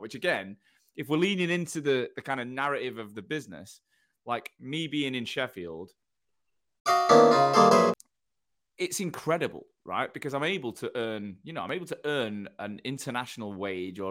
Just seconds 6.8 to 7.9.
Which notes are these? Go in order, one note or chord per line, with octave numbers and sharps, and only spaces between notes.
F#4 D#5 F5 F#5 D6
D#3 A#3 B3 C#4 D4 E4
C#3 D#4 F4
D#3 G3 A#3 G#4 A4 C5
A#1 F#3 G#4 B4 C5 E5